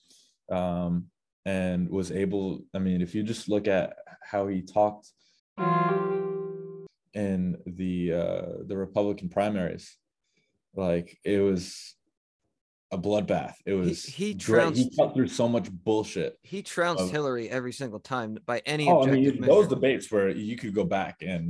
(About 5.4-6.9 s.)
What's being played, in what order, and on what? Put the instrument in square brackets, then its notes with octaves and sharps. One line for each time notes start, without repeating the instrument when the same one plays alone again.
[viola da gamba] E3 F#3 [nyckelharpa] F4
[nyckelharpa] G4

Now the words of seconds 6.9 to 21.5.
in the uh the republican primaries. Like it was a bloodbath. It was he he trounced- cut through so much bullshit He trounced of- Hillary every single time by any oh i mean those debates where you could go back and